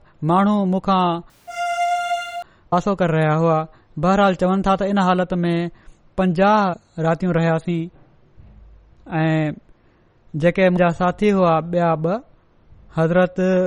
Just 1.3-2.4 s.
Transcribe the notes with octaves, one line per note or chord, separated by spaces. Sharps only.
F5